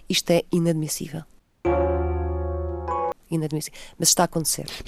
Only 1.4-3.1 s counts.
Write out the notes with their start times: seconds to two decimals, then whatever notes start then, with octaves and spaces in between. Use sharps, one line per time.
1.65 D#2 F3 F#3 C#4 F4
2.88 B4 G#5 C#6